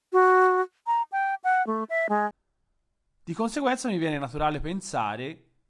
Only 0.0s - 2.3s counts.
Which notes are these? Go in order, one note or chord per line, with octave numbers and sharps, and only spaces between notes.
F#4
A#5
G5
F#5
A3
E5
G#3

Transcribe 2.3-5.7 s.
Di conseguenza mi viene naturale pensare